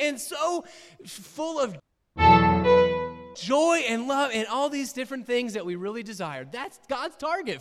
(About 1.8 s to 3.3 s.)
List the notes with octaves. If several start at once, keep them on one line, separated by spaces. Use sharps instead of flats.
E2 B2 F#3 A4
B4